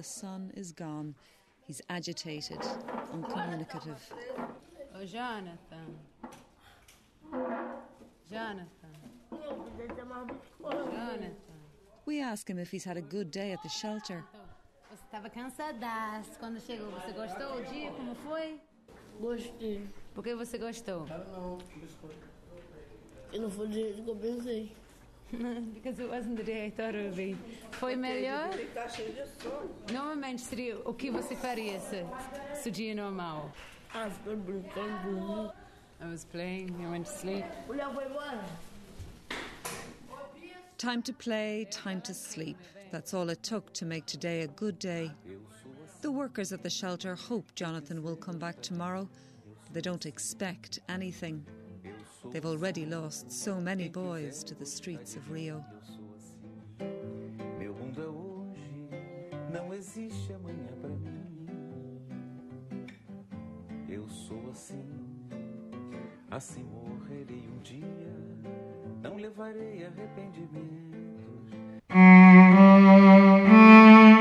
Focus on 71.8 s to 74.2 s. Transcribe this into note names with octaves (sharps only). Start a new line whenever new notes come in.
F#3
G3
A3